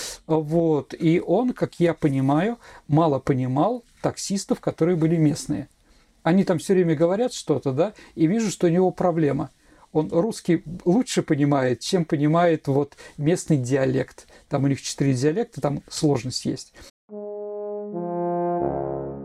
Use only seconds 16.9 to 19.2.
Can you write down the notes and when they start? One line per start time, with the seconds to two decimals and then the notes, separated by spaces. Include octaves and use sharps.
17.11 G#3
17.93 F3
18.60 C#2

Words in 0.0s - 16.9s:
Вот. И он, как я понимаю, мало понимал таксистов, которые были местные. Они там все время говорят что-то, да, и вижу, что у него проблема– он русский лучше понимает, чем понимает вот местный диалект. Там у них четыре диалекта, там сложность есть.